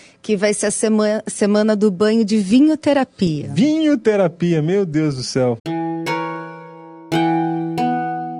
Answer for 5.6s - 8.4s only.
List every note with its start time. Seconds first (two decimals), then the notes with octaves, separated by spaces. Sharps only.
5.66 E3
6.06 A#4 B4 C#5
7.12 E3 F#5 G5
7.78 B3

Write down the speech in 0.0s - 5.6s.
que vai ser a semana, semana do banho de vinhoterapia. Vinhoterapia, meu Deus do céu.